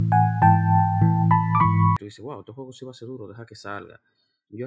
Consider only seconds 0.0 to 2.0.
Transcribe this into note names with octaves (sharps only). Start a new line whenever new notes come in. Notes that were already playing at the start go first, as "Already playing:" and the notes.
Already playing: A2 E3
F#5 G#5
G#2 E3 G5 A5
A2 E3
A5 B5
D6
G#2 E3 B5 C#6